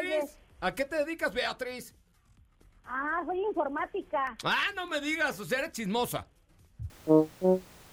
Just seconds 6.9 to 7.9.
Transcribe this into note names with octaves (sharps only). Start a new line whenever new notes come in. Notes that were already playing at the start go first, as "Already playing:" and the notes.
D#3
F#3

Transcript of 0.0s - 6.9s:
Reyes. ¿A qué te dedicas, Beatriz? Ah, soy informática. Ah, no me digas, o sea, eres chismosa.